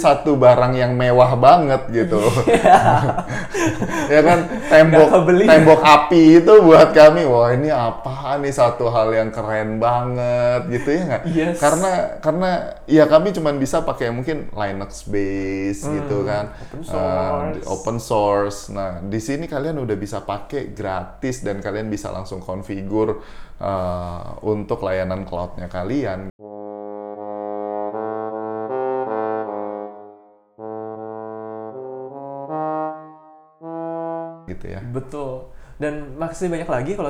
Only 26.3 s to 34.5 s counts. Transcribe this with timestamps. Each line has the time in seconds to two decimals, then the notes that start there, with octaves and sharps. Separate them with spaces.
26.40 G#2
27.16 G#2
27.92 A2
28.31 A2
28.68 C3
29.06 A2
29.45 G#2
30.59 A2
30.97 A2
31.72 C3
32.10 C#3
32.48 D#3
33.63 E3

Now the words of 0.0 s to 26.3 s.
satu barang yang mewah banget gitu. ya kan tembok tembok api itu buat kami, wah ini apa nih satu hal yang keren banget gitu ya nggak? Yes. Karena karena ya kami cuma bisa pakai mungkin Linux base gitu kan, open Eh, source. open source. Nah di sini kalian udah bisa pakai gratis dan kalian bisa langsung konfigur eh, untuk layanan cloudnya kalian